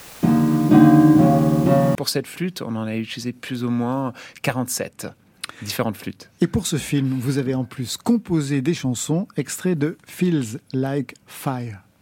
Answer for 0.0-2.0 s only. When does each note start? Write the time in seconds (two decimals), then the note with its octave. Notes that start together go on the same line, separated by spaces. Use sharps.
0.23 D#2 D3 F3 A#3 D#4
0.70 D#2 D3 F3 A#3 D#4
1.18 D#2 C#3 F3
1.66 D#2 C#3 F3